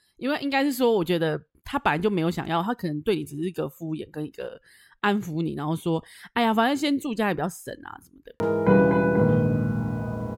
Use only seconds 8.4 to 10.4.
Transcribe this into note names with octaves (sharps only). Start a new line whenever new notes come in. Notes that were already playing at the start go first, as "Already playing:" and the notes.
Already playing: G#2 E3 G#3 A#4
E1 E2 C#3 E3 G3 B4
B4
A#1 G#2 D#3 B4